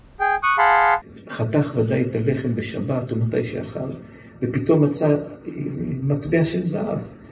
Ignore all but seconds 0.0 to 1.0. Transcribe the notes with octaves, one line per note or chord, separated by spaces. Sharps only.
G#4 G5
C#6 D#6 F#6
G#4 F5 F#5 A5 B5 C6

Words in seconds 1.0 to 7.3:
חתך ודאי את הלחם בשבת או מתי שאכל, ופתאום מצא מטבע של זהב.